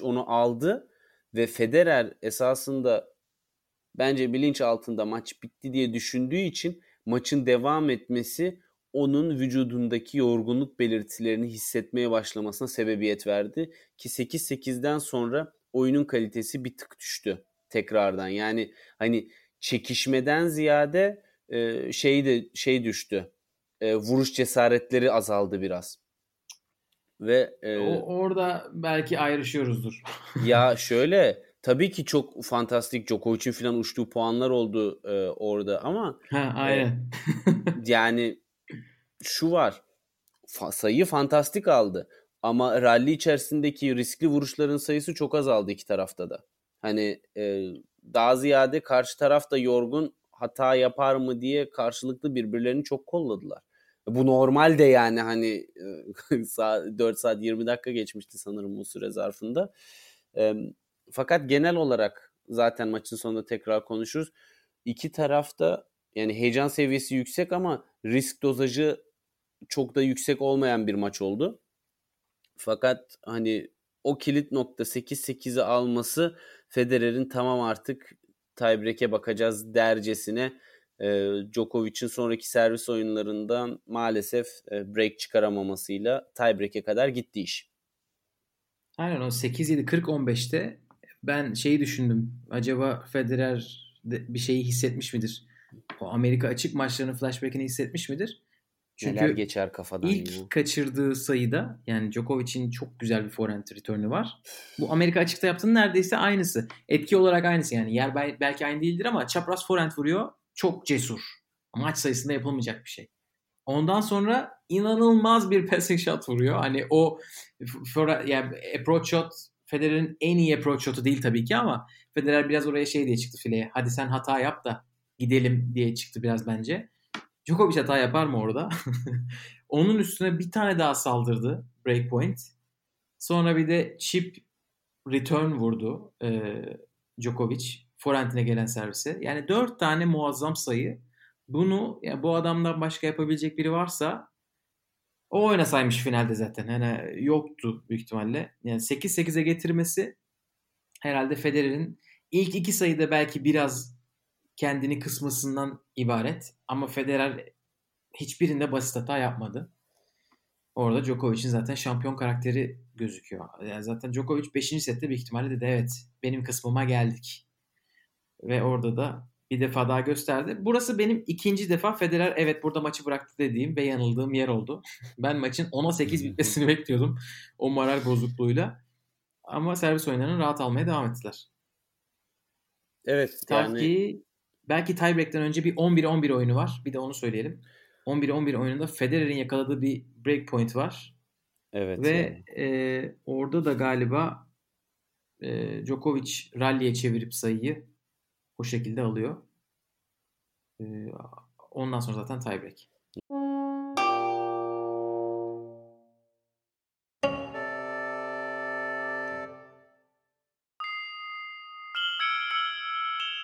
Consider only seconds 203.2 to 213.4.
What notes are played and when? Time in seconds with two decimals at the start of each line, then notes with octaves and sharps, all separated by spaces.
203.32 C#4
203.97 A#2 G4
207.24 D#2 C#4
207.54 C3 A4 D5
210.80 D#6 C7
211.95 F6 E7 F#7 G7
212.19 E6 G#6 C#7 D7
212.50 E6 F6 C#7 F#7 G7
213.20 E7 F7 G7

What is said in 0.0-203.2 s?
onu aldı ve Federer esasında bence bilinç altında maç bitti diye düşündüğü için maçın devam etmesi onun vücudundaki yorgunluk belirtilerini hissetmeye başlamasına sebebiyet verdi. Ki 8-8'den sonra oyunun kalitesi bir tık düştü tekrardan. Yani hani çekişmeden ziyade e, şey de şey düştü. E, vuruş cesaretleri azaldı biraz. Ve e, o, orada belki ayrışıyoruzdur. ya şöyle tabii ki çok fantastik Djokovic'in falan uçtuğu puanlar oldu e, orada ama ha, aynen. E, yani şu var. Fa- sayı fantastik aldı. Ama rally içerisindeki riskli vuruşların sayısı çok azaldı iki tarafta da. Hani e, daha ziyade karşı taraf da yorgun hata yapar mı diye karşılıklı birbirlerini çok kolladılar. Bu normal de yani hani 4 saat 20 dakika geçmişti sanırım bu süre zarfında. E, fakat genel olarak zaten maçın sonunda tekrar konuşuruz. İki tarafta yani heyecan seviyesi yüksek ama risk dozajı çok da yüksek olmayan bir maç oldu. Fakat hani o kilit nokta 8-8'i alması Federer'in tamam artık tiebreak'e bakacağız dercesine e, Djokovic'in sonraki servis oyunlarından maalesef e, break çıkaramamasıyla tiebreak'e kadar gitti iş. Aynen o 8-7 40-15'te ben şeyi düşündüm. Acaba Federer bir şeyi hissetmiş midir? O Amerika açık maçlarının flashback'ini hissetmiş midir? Çünkü Neler geçer kafadan ilk ya. kaçırdığı sayıda yani Djokovic'in çok güzel bir forehand return'ü var. Bu Amerika açıkta yaptığının neredeyse aynısı. Etki olarak aynısı yani. Yer belki aynı değildir ama çapraz forehand vuruyor. Çok cesur. Maç sayısında yapılmayacak bir şey. Ondan sonra inanılmaz bir passing shot vuruyor. Hani o for, yani approach shot Federer'in en iyi approach shot'u değil tabii ki ama Federer biraz oraya şey diye çıktı fileye. Hadi sen hata yap da gidelim diye çıktı biraz bence. Djokovic hata yapar mı orada? Onun üstüne bir tane daha saldırdı breakpoint. Sonra bir de chip return vurdu e, Djokovic forehand'ine gelen servise. Yani dört tane muazzam sayı. Bunu ya bu adamdan başka yapabilecek biri varsa o oynasaymış finalde zaten. Yani yoktu büyük ihtimalle. Yani 8-8'e getirmesi herhalde Federer'in ilk iki sayıda belki biraz kendini kısmasından ibaret. Ama Federer hiçbirinde basit hata yapmadı. Orada Djokovic'in zaten şampiyon karakteri gözüküyor. Yani zaten Djokovic 5. sette büyük ihtimalle dedi evet benim kısmıma geldik. Ve orada da bir defa daha gösterdi. Burası benim ikinci defa Federer evet burada maçı bıraktı dediğim ve yanıldığım yer oldu. Ben maçın 10'a 8 bitmesini bekliyordum o moral bozukluğuyla. Ama servis oyunlarını rahat almaya devam ettiler. Evet. Yani... Belki, belki tiebreak'ten önce bir 11-11 oyunu var. Bir de onu söyleyelim. 11-11 oyununda Federer'in yakaladığı bir break point var. Evet. Ve yani. e, orada da galiba e, Djokovic rally'e çevirip sayıyı o şekilde alıyor. E, ondan sonra zaten tiebreak.